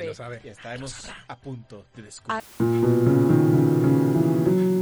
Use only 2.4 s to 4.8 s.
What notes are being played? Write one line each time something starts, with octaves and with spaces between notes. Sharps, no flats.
A#2
B2
C#3
D#3
C#3
C#3
E3
F#3